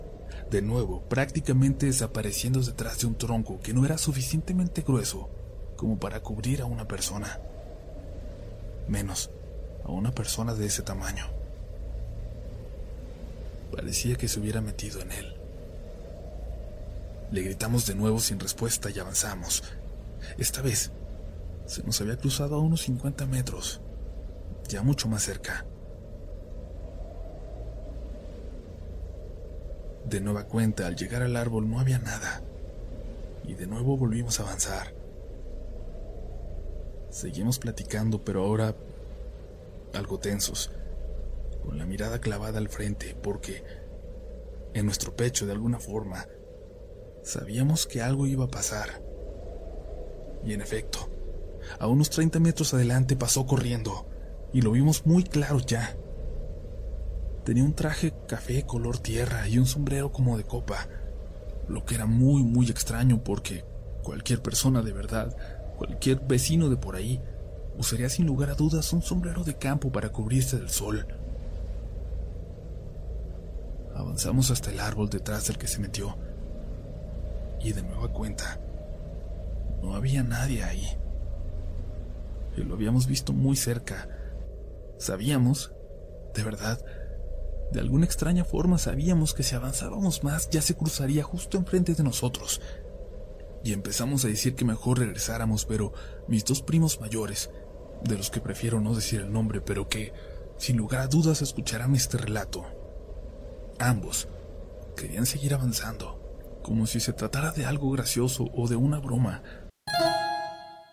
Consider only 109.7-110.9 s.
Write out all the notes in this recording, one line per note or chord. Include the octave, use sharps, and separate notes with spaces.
G#5
F5
E4
G#5